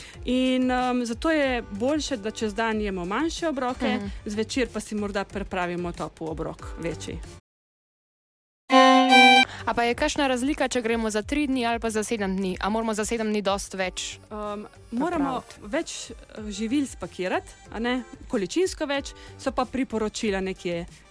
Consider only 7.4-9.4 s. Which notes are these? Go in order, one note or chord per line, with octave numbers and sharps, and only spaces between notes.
C4 F#5
B3 G5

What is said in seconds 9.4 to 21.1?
A pa je kakšna razlika, če gremo za tri dni ali pa za sedem dni? A moramo za sedem dni dosti več? Um, moramo več uh, živil spakirati, količinsko več, so pa priporočila nekje